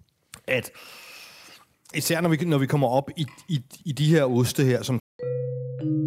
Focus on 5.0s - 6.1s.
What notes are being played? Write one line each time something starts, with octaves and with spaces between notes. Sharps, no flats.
C3 B4
D3 D#4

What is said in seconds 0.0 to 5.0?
At især når vi, når vi kommer op i, i, i de her oste her, som